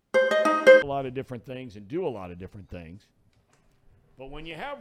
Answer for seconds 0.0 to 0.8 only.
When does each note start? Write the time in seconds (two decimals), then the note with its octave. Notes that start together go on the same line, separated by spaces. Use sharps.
0.14 C5
0.31 D#5
0.45 D#4
0.67 C5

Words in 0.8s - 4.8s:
lot of different things and do a lot of different things. But when you have